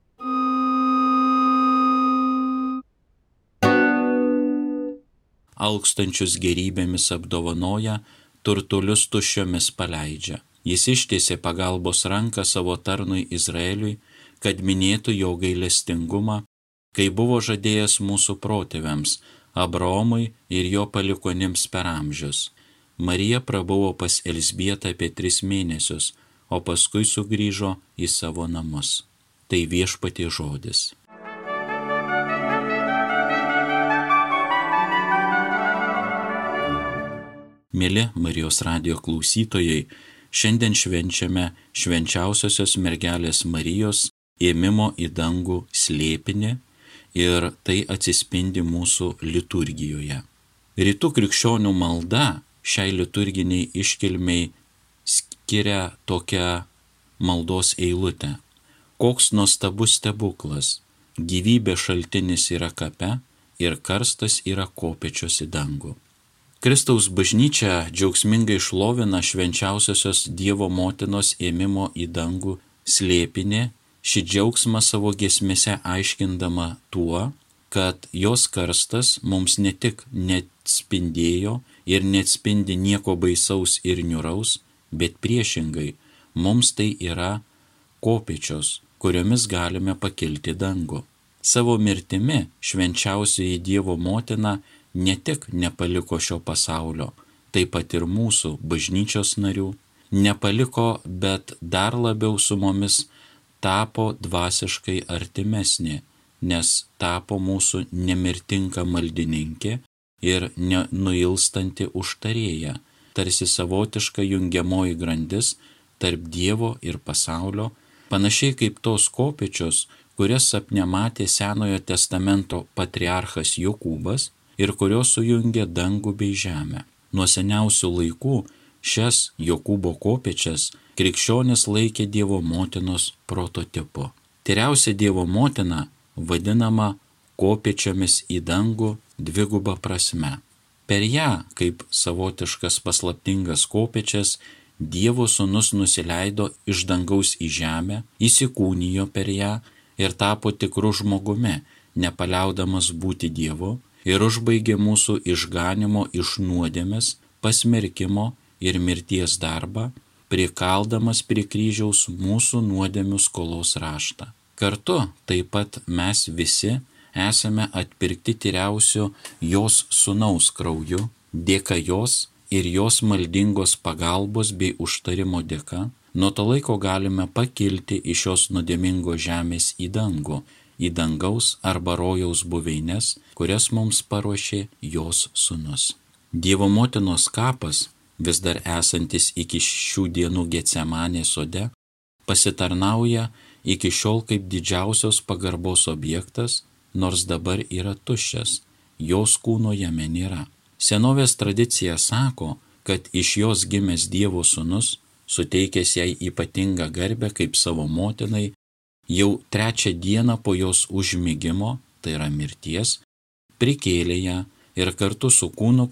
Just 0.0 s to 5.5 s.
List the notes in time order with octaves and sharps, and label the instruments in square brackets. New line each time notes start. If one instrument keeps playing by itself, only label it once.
[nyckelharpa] C4 D#6
[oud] B3 D4 F#4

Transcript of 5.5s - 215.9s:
Alkstančius gerybėmis apdovanoja, turtulius tuščiomis paleidžia. Jis ištiesė pagalbos ranką savo tarnui Izraeliui, kad minėtų jo gailestingumą, kai buvo žadėjęs mūsų protėviams, Abraomui ir jo palikonims per amžius. Marija prabuvo pas Elsbietą apie tris mėnesius, o paskui sugrįžo į savo namus. Tai viešpatie žodis. Mėly Marijos radio klausytojai, šiandien švenčiame švenčiausiosios mergelės Marijos ėmimo į dangų slėpinį ir tai atsispindi mūsų liturgijoje. Rytų krikščionių malda šiai liturginiai iškilmiai skiria tokią maldos eilutę. Koks nuostabus stebuklas. Gyvybė šaltinis yra kape ir karstas yra kopečios į dangų. Kristaus bažnyčia džiaugsmingai šlovina švenčiausiosios Dievo motinos ėmimo į dangų slėpinį, šį džiaugsmą savo gesmėse aiškindama tuo, kad jos karstas mums ne tik neatspindėjo ir neatspindi nieko baisaus ir niuraus, bet priešingai, mums tai yra kopečios, kuriomis galime pakilti dangų. Savo mirtimi švenčiausioji Dievo motina ne tik nepaliko šio pasaulio, taip pat ir mūsų bažnyčios narių, nepaliko, bet dar labiau su mumis tapo dvasiškai artimesnė, nes tapo mūsų nemirtinga maldininkė ir nenuilstanti užtarėja, tarsi savotiška jungiamoji grandis tarp Dievo ir pasaulio, panašiai kaip tos kopečios, kurias sapne matė Senojo testamento patriarchas Jokūbas ir kurios sujungia dangų bei žemę. Nuo seniausių laikų šias Jokūbo kopečias krikščionis laikė Dievo motinos prototipu. Tyriausia Dievo motina vadinama kopečiomis į dangų dvigubą prasme. Per ją, kaip savotiškas paslaptingas kopečias, Dievo sūnus nusileido iš dangaus į žemę, įsikūnijo per ją ir tapo tikru žmogumi, nepaliaudamas būti Dievu, ir užbaigė mūsų išganimo iš nuodėmės, pasmerkimo ir mirties darbą, prikaldamas prie kryžiaus mūsų nuodėmių skolos raštą. Kartu taip pat mes visi esame atpirkti tyriausio jos sunaus krauju, dėka jos ir jos maldingos pagalbos bei užtarimo dėka, nuo to laiko galime pakilti iš šios nuodėmingos žemės į dangų į dangaus arba rojaus buveines, kurias mums paruošė jos sunus. Dievo motinos kapas, vis dar esantis iki šių dienų Getsemanė sode, pasitarnauja iki šiol kaip didžiausios pagarbos objektas, nors dabar yra tuščias, jos kūno jame nėra. Senovės tradicija sako, kad iš jos gimęs Dievo sūnus, suteikęs jai ypatingą garbę kaip savo motinai, jau trečią dieną po jos užmygimo, tai yra mirties, prikėlė ją ir kartu su kūnu